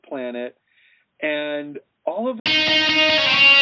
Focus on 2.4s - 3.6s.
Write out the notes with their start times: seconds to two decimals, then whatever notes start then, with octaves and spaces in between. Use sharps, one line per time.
2.46 D#4
2.68 D#4
2.89 D#4
3.10 D#4
3.19 C#4
3.27 C4
3.34 C#4